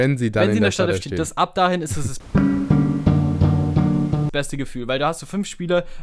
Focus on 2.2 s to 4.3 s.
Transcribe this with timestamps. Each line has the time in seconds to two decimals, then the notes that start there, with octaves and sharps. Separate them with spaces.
2.34 D3 G3 A#3 C#4
2.70 D3 G3 A#3 C#4
3.06 F#2 D3 A#3
3.41 F#2 D3 A#3
3.76 D3 F#3 A#3
4.12 D3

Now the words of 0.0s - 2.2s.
Wenn sie dann Wenn sie in, der, Stadt steht, das ab dahin ist es das